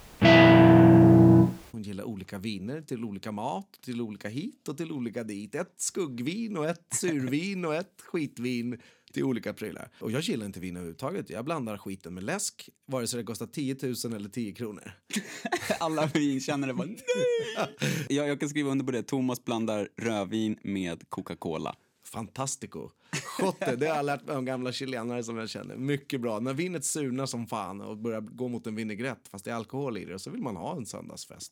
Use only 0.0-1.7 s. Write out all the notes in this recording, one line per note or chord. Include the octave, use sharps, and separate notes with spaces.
F#2 B2 E3 E5